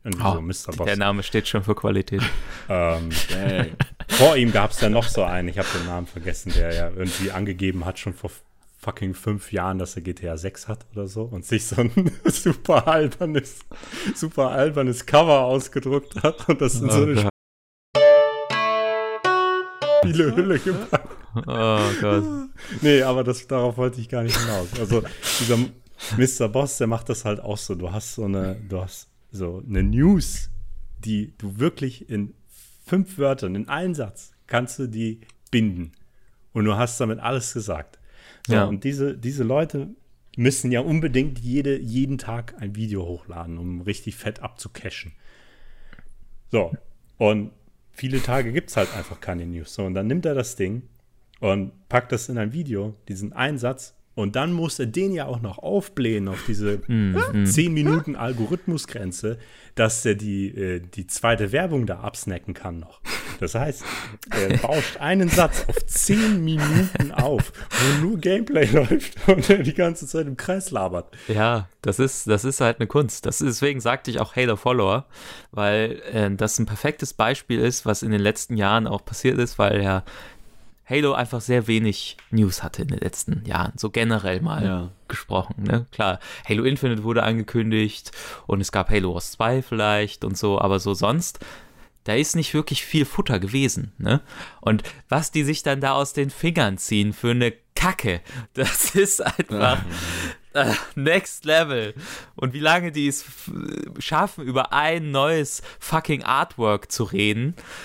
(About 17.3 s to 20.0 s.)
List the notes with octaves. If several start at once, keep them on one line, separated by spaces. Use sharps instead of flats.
A4 D5
A3 E4
F#4
D4